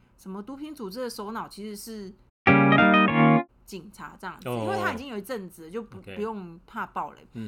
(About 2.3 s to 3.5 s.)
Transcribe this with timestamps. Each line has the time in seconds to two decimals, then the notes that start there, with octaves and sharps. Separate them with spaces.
2.47 C#3 G3 A#3 C#4 G4
2.72 D#5
2.78 G3 A#3 D#4 F5
2.94 D#5
3.08 D#3 A#3 C#4 F4 C#5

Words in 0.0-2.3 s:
什么毒品组织的首脑其实是。